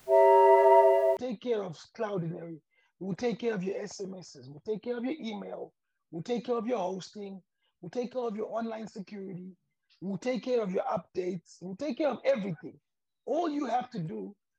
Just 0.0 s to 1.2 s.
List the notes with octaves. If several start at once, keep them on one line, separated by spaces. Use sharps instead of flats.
G4 C#5 E5 A#5